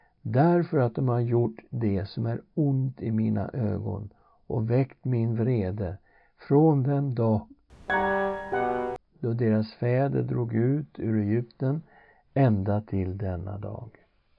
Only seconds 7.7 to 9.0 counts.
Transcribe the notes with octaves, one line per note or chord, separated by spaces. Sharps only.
G3 F#5 A#5 G#6
B2 G4 F#5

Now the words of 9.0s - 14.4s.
då deras fäder drog ut ur Egypten ända till denna dag.